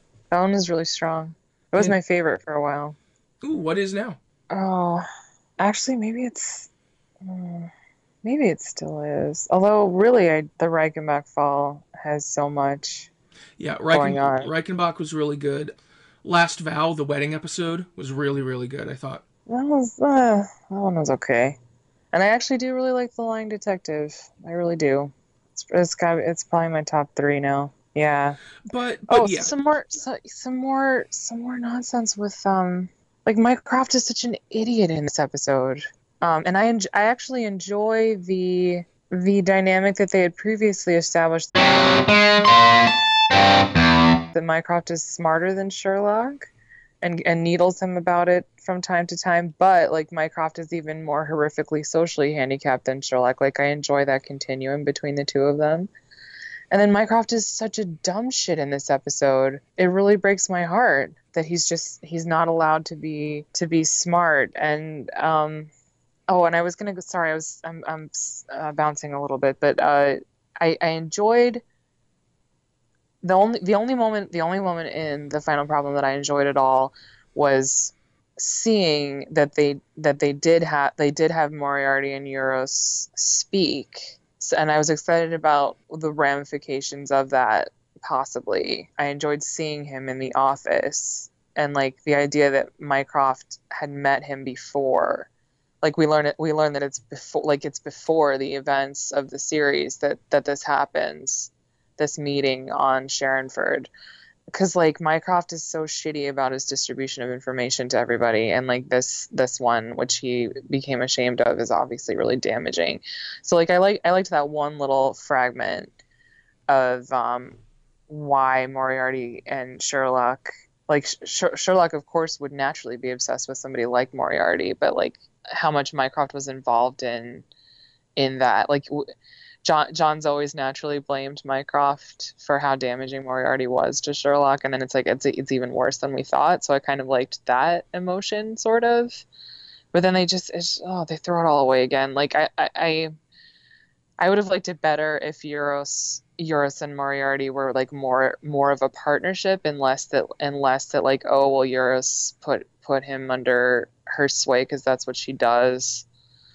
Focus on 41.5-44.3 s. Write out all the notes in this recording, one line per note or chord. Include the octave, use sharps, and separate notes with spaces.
C3 F#3
G#3
A#3 C6
A5
G2 C4
E2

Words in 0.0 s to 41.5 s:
one was really strong it was Yeah. my favorite for a while Ooh, what is now? oh actually maybe it's mm, maybe it still is although really I, the reichenbach fall has so much Yeah, Going Reichen-. Reichenbach was really good. Last Vow, the wedding episode, was really, really good, I thought. That was uh, that one was okay, and I actually do really like the Lying Detective. I really do. It's it's got it's probably my top three now. Yeah. But, but Oh, yeah. some more so, some more some more nonsense with um like Mycroft is such an idiot in this episode. Um, and I en- I actually enjoy the the dynamic that they had previously established